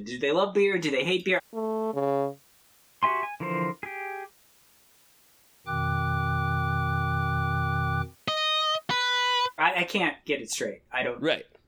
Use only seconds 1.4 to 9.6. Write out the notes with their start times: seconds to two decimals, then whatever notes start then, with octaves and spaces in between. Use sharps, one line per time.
1.54 A3
1.94 C#3
3.03 F#4 G4 E5 G#5 C6
3.23 G#5
3.40 D3 E3 F3 A#4 C5
3.83 G4 G#4
5.67 F2 B2 D#3 G5 D6 F#6
8.28 D#5
8.90 B4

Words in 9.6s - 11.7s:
I, I can't get it straight. I don't. Right.